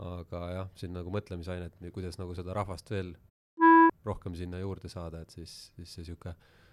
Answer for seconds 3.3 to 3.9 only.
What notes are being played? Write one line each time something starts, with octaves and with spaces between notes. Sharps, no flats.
E4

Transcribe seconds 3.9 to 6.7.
rohkem sinna juurde saada, et siis, siis see niisugune